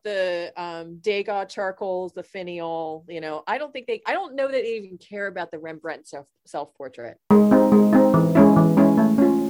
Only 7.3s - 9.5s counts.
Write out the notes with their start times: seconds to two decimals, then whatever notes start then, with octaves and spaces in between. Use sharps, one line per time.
7.31 G#3
7.51 C4 D#4
7.72 G#3
7.93 C4 D#4
8.14 E3
8.35 G#3 C#4 E4
8.56 E3
8.77 G#3 C#4 E4
8.98 A3
9.18 C#4 F4